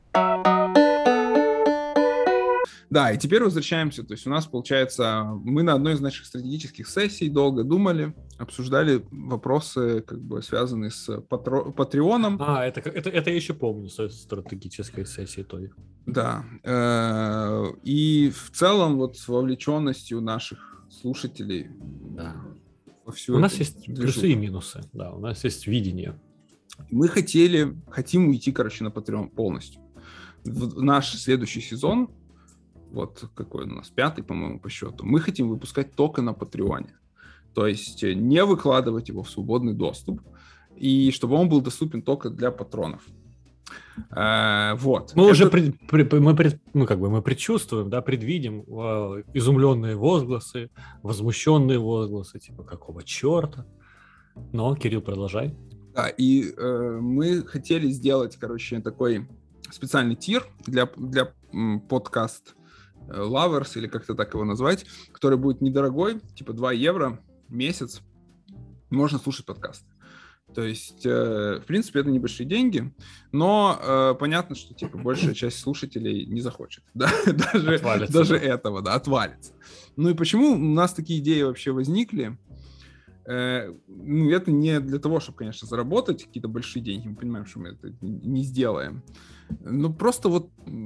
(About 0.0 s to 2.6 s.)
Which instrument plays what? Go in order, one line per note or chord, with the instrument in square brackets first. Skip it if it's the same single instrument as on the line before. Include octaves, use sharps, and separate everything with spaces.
[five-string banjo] F#3 [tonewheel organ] E5
[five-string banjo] F#3 [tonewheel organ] D#5
[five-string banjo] D4 [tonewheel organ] B4
[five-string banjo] B3 [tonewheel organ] A4
[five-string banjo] D4
D4
[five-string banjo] D4 [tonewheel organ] B4
[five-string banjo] F#4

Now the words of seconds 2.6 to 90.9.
Да, и теперь возвращаемся. То есть у нас, получается, мы на одной из наших стратегических сессий долго думали, обсуждали вопросы, как бы связанные с патро- Патреоном. А, это, это, это я еще помню с стратегической сессии той. Да. Э, И в целом вот с вовлеченностью наших слушателей Да. всю У нас есть движуху. плюсы и минусы. Да, у нас есть видение. Мы хотели, хотим уйти, короче, на Patreon полностью. В наш следующий сезон, вот какой у нас, пятый, по-моему, по счету, мы хотим выпускать только на Патреоне. То есть э, не выкладывать его в свободный доступ, и чтобы он был доступен только для патронов. Э, вот. Мы уже Это- пред- при- мы, пред- ну, как бы мы предчувствуем, да, предвидим э, изумленные возгласы, возмущенные возгласы, типа какого черта. Но, Кирилл, продолжай. Да, и э, мы хотели сделать, короче, такой специальный тир для, для подкаст э, Lovers, или как-то так его назвать, который будет недорогой, типа 2 евро в месяц. Можно слушать подкасты. То есть, э, в принципе, это небольшие деньги, но э, понятно, что типа большая часть слушателей не захочет. Да? Даже, Отвалится, даже да. этого, да, отвалится. Ну и почему у нас такие идеи вообще возникли? Э, ну, это не для того, чтобы, конечно, заработать какие-то большие деньги. Мы понимаем, что мы это не сделаем. Ну, просто вот